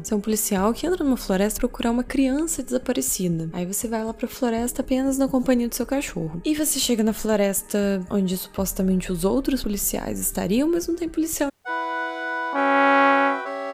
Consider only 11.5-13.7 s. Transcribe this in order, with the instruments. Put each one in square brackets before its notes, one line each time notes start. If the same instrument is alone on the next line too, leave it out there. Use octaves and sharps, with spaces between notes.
[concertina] E4 B4 F#5
[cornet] C#4 [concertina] F#4 B4 E5 G5
[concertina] C#4 G4 C#5 E5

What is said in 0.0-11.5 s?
Você é um policial que entra numa floresta procurar uma criança desaparecida. Aí você vai lá pra floresta apenas na companhia do seu cachorro. E você chega na floresta onde supostamente os outros policiais estariam, mas não tem policial